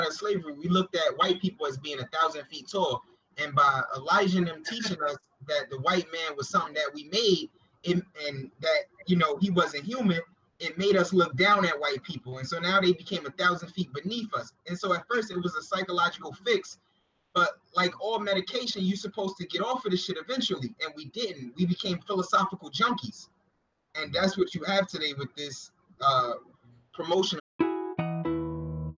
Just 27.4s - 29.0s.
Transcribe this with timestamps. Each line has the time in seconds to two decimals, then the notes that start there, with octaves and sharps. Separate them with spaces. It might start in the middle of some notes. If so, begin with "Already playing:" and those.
27.60 E4 F#4 G#4
27.98 E3 D#5 F#5 A#5
28.25 D#2 E4 B4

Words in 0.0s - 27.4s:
out of slavery, we looked at white people as being a thousand feet tall. And by Elijah and them teaching us that the white man was something that we made and, and that, you know, he wasn't human, it made us look down at white people. And so now they became a thousand feet beneath us. And so at first it was a psychological fix. But like all medication, you're supposed to get off of this shit eventually. And we didn't. We became philosophical junkies. And that's what you have today with this uh, promotion